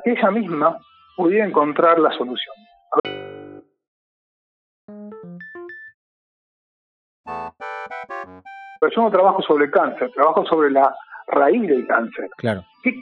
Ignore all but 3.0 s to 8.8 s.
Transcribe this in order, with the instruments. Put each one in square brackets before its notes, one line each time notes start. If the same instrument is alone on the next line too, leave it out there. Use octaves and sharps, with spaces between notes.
[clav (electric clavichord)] G1 B4 F#5
[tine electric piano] G#3
A4
F3
A6
F4
A6
[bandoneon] E2 A3 B3 A5
A4 B4 D5 G5
B4 E5 F#5 G5
F4 G4 C#5
F#2
G5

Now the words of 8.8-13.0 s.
ver, yo no trabajo sobre el cáncer, trabajo sobre la raíz del cáncer. Claro. ¿Qué